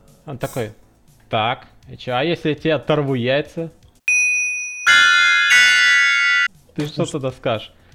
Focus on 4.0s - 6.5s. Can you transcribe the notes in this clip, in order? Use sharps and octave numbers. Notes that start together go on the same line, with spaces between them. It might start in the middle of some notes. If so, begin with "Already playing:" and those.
D#7
F6 F#6 G#6 A6 C7 F#7
F#6 B6 C#7 F7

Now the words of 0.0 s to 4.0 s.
Он такой, так, и чё, а если я тебе оторву яйца?